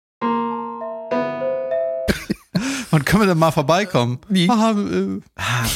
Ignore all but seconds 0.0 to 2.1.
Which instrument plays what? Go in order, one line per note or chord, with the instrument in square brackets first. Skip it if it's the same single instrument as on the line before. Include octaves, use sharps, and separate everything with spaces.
[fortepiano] A#3 [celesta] C6
[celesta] A5
E5
[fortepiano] B3 [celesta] E5
[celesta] C5
E5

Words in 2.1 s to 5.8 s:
Wann können wir denn mal vorbeikommen? Wie? Ah, äh,